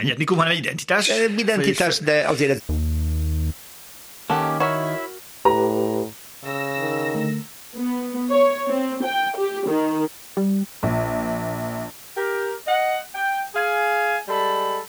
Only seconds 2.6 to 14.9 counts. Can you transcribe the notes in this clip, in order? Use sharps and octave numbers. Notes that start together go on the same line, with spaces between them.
D#2
D#3 A#3 C#4 G4 A4 F#5
E4 F#4 A#4 C#5 E5
A2 G4 B4 A#5
C#3 E6 A#6
D#3
D3 A3 A#4
B3
C#5
C4
G5
G4
D#3
G3
A#1
G4 A#4
D#5 F#5
G5
G#4 F5 G#5
G3 G#3 A4 B5